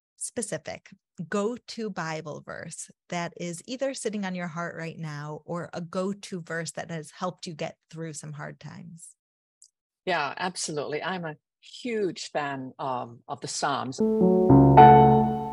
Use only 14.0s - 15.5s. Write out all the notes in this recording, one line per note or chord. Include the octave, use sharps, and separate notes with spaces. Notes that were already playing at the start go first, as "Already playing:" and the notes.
Already playing: A3
F#3
C#2
A3 F#5 A5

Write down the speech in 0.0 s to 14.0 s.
specific go to Bible verse that is either sitting on your heart right now or a go to verse that has helped you get through some hard times? Yeah, absolutely. I'm a huge fan um, of the Psalms.